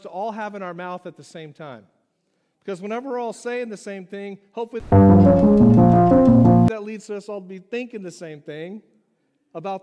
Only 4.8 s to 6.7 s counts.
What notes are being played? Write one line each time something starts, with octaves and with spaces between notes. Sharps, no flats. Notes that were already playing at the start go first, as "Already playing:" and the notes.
G2
F3
C#4
G#3
A#2
F3
F4
C4
A#2
F3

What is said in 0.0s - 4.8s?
to all have in our mouth at the same time. Because whenever we're all saying the same thing, hopefully